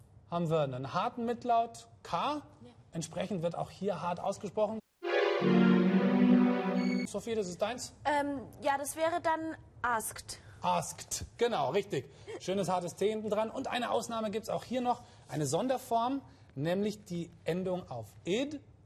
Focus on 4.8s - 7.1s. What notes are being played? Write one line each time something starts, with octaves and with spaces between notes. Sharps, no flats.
F4 G4 G#4 B4 C#5 D5
D3 F#3 A#3 F4 A#4
F#3 G3 B3
C#7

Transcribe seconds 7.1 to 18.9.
Sophie, das ist deins? Ähm, ja, das wäre dann asked. Asked, genau, richtig. Schönes hartes T hinten dran. Und eine Ausnahme gibt es auch hier noch, eine Sonderform, nämlich die Endung auf id.